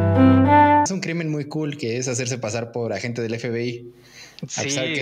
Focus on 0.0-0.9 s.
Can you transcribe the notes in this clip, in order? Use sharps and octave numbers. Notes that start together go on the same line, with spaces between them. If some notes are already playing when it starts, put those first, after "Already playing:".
Already playing: G2 E3
C4
D4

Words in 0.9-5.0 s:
es un crimen muy cool, que es hacerse pasar por agente del FBI. A pesar que